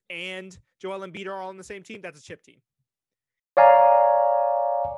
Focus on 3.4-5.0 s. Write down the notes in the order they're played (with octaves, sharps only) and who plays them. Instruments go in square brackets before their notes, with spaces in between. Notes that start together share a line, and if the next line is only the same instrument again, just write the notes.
[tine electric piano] C#5 D5 F5 G#5 A#5